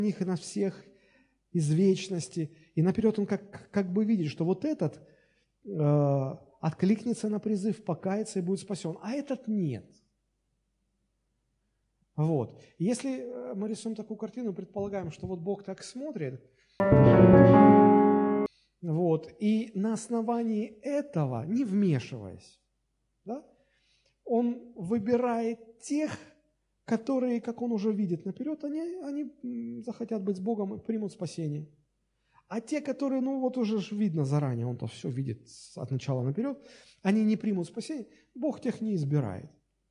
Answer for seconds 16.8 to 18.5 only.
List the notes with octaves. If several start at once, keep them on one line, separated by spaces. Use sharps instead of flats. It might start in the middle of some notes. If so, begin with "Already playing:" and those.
Already playing: G3
C3 A3
A#2
F#3
A#2
A#2 C#4
G#3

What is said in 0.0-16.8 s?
них и на всех из вечности, и наперед он как, как бы видит, что вот этот э, откликнется на призыв, покается и будет спасен, а этот нет. Вот. Если э, мы рисуем такую картину, предполагаем, что вот Бог так смотрит,